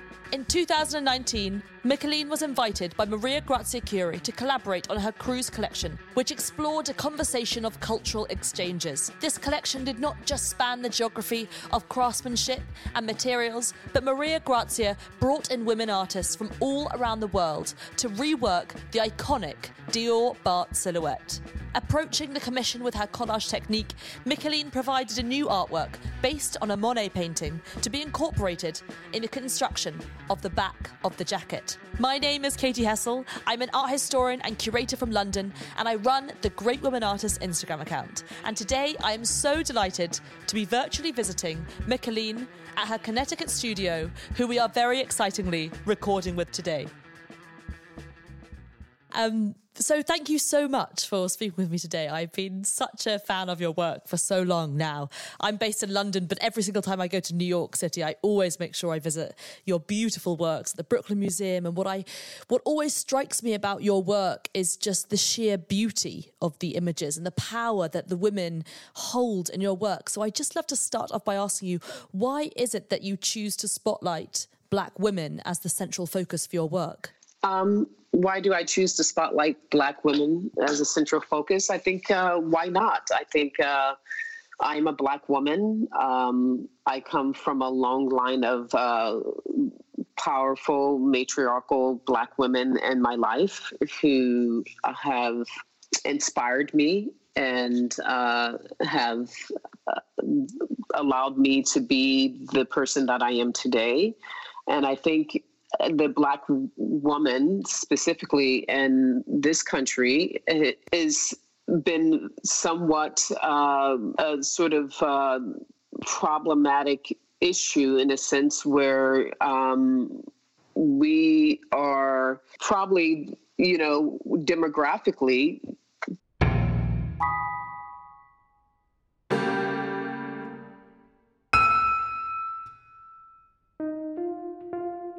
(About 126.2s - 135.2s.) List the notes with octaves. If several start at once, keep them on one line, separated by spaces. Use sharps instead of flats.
A#1 D#2 A2 C3
G#5 B5 C#6 D#6 B6
C#3 G3 A3 A#3 G4
E6 D#7
D#4
F4
F4